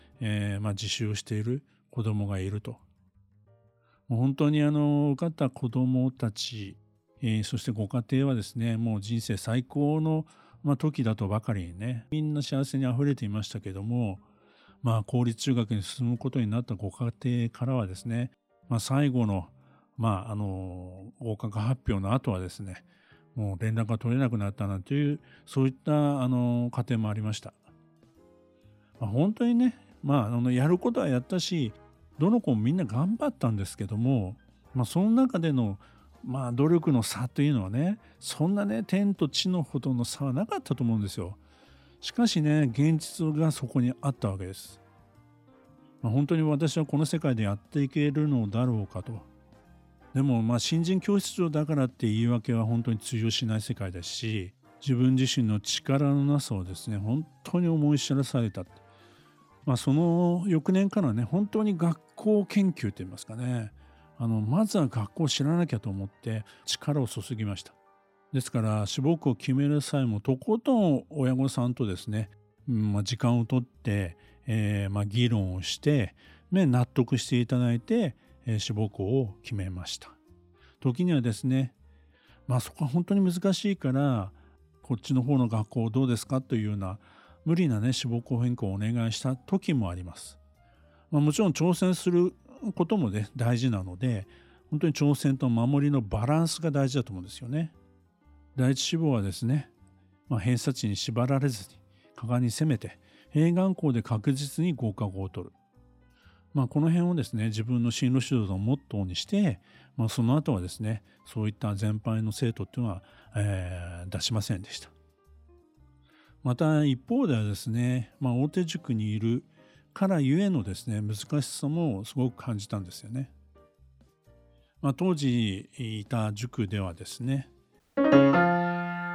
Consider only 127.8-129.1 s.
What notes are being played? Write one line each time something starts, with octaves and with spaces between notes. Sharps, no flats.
C#4
D#4
C#3 C#4
F3 F4